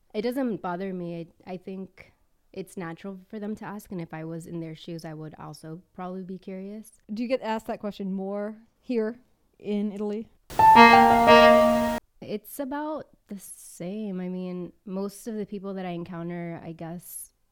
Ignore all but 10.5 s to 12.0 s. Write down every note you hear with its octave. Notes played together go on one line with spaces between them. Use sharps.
A5
A#3 A#5
G5
F5
A#3 D#5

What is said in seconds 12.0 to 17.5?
It's about the same. I mean, most of the people that I encounter, I guess